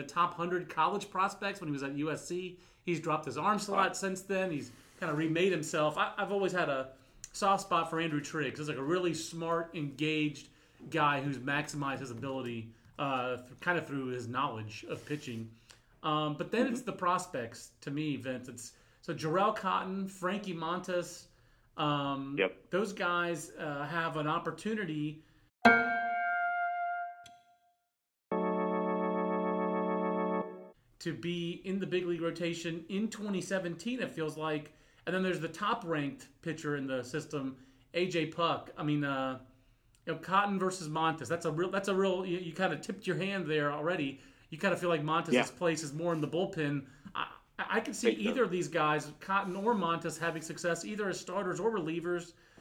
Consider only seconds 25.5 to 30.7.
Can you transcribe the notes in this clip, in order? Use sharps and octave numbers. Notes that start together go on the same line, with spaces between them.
A#3 F5 F6 G6 C#7
F#3 A3 D#4 A4 C#5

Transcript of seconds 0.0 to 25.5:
the top 100 college prospects when he was at USC. He's dropped his arm slot since then. He's kind of remade himself. I, I've always had a soft spot for Andrew Triggs. He's like a really smart, engaged guy who's maximized his ability uh, th- kind of through his knowledge of pitching. Um, but then it's the prospects to me, Vince. It's so Jharel Cotton, Frankie Montas. Um, Yep. Those guys uh, have an opportunity